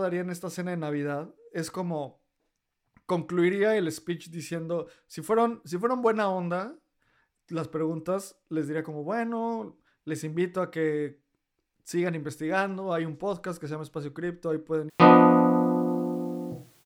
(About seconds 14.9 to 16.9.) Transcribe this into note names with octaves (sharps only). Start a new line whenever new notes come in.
F3 B3 D4 B4 D#5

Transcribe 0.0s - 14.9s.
daría en esta cena de Navidad es como concluiría el speech diciendo, si fueron, si fueron buena onda, las preguntas les diría como, bueno, les invito a que sigan investigando, hay un podcast que se llama Espacio Cripto, ahí pueden